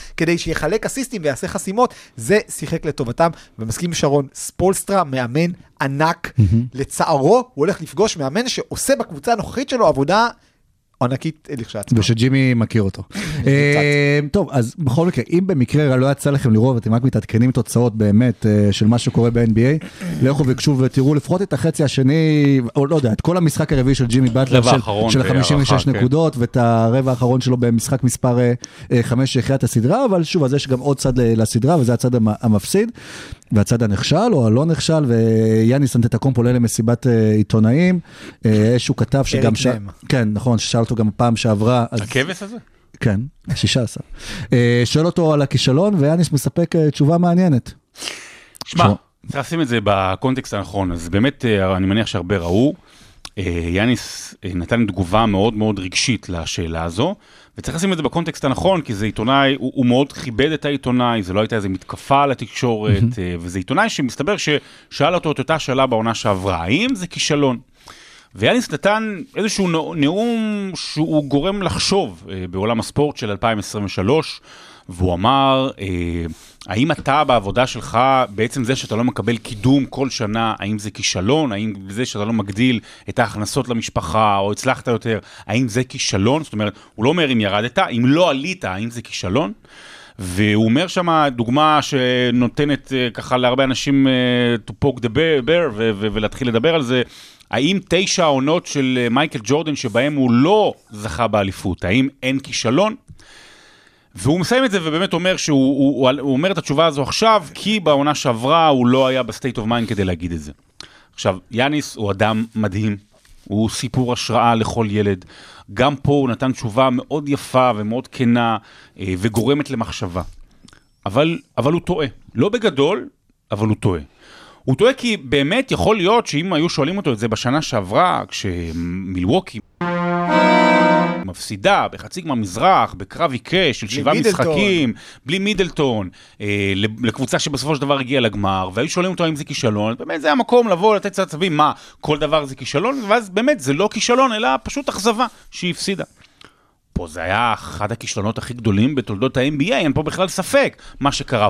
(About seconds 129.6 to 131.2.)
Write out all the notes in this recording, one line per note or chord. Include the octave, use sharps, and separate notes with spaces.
F3
F#3 B3 D#4 E4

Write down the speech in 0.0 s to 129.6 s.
כדי שיחלק אסיסטים ויעשה חסימות, זה שיחק לטובתם, ומסכים עם שרון, ספולסטרה מאמן ענק, לצערו הוא הולך לפגוש מאמן שעושה בקבוצה הנוכחית שלו עבודה ענקית לכשעצמה. ושג'ימי מכיר אותו. אה, טוב, אז בכל מקרה, אם במקרה לא יצא לכם לראות ואתם רק מתעדכנים תוצאות באמת אה, של מה שקורה ב-NBA, לכו וקשו ותראו לפחות את החצי השני, או לא יודע, את כל המשחק הרביעי של ג'ימי באטלר של- האחרון של בהערכה, ה-56 כן. נקודות, ואת הרבע האחרון שלו במשחק מספר 5 שהכריע את הסדרה, אבל שוב, אז יש גם עוד צד ל- לסדרה, וזה הצד המ- המפסיד. והצד הנכשל או הלא נכשל, ויאניס אנטטקומפ עולה למסיבת אה, עיתונאים, אה, איזשהו כתב שגם ש... כן, נכון, ששאל אותו גם פעם שעברה. אז- הכבש הזה? כן, 16. אה, שואל אותו על הכישלון, ויאניס מספק תשובה מעניינת. שמע. צריך לשים את זה בקונטקסט הנכון, אז באמת אני מניח שהרבה ראו. אה, יאניס אה, נתן תגובה מאוד מאוד רגשית לשאלה הזו, וצריך לשים את זה בקונטקסט הנכון, כי זה עיתונאי, הוא, הוא מאוד כיבד את העיתונאי, זה לא הייתה איזה מתקפה על התקשורת, אה, וזה עיתונאי שמסתבר ששאל אותו את אותה שאלה בעונה שעברה, האם זה כישלון? ויאניס נתן איזשהו נאו- נאום שהוא גורם לחשוב בעולם הספורט של 2023, והוא אמר, האם אתה בעבודה שלך, בעצם זה שאתה לא מקבל קידום כל שנה, האם זה כישלון? האם זה שאתה לא מגדיל את ההכנסות למשפחה, או הצלחת יותר, האם זה כישלון? זאת אומרת, הוא לא אומר אם ירדת, אם לא עלית, האם זה כישלון? והוא אומר שם דוגמה שנותנת אה, ככה להרבה אנשים אה, to poke the bear, ו- ו- ולהתחיל לדבר על זה. האם תשע העונות של אה, מייקל ג'ורדן שבהם הוא לא זכה באליפות, האם אין כישלון? והוא מסיים את זה ובאמת אומר שהוא הוא, הוא, הוא אומר את התשובה הזו עכשיו, כי בעונה שעברה הוא לא היה ב state of mind כדי להגיד את זה. עכשיו, יאניס הוא אדם מדהים, הוא סיפור השראה לכל ילד. גם פה הוא נתן תשובה מאוד יפה ומאוד כנה אה, וגורמת למחשבה. אבל, אבל הוא טועה. לא בגדול, אבל הוא טועה. הוא טועה כי באמת יכול להיות שאם היו שואלים אותו את זה בשנה שעברה, כשמילווקי